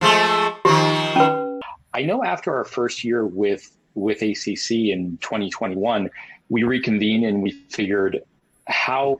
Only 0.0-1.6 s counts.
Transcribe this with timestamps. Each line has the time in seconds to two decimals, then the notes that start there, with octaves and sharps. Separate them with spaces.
0.01 F3 G#3 A3
0.65 D#3 F3 G4
1.16 C#4 B4